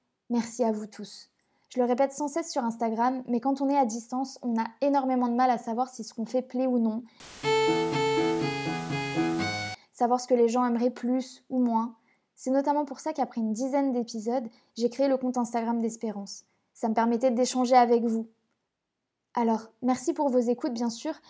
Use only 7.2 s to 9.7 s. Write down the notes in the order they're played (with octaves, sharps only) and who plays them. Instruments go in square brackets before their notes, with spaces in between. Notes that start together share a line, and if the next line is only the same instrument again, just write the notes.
[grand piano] C#3 [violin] A4
[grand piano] E3 B3 E4
[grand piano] C#3 [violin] A4
[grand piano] E3 B3 E4
[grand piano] C#3 [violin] G#4
[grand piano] E3 B3 E4
[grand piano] C#3 [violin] G#4
[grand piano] E3 B3 E4
[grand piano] G#2 [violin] F#5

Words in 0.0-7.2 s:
Merci à vous tous. Je le répète sans cesse sur Instagram, mais quand on est à distance, on a énormément de mal à savoir si ce qu'on fait plaît ou non,